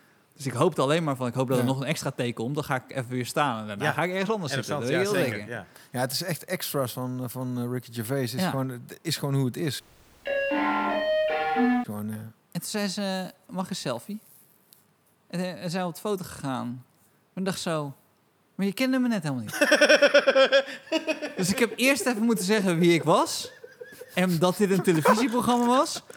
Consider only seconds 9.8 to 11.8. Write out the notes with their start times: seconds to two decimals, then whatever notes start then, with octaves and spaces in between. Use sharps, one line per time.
10.27 C#5
10.51 G#3 D4
10.91 D#5
11.30 A#4 G5
11.56 B3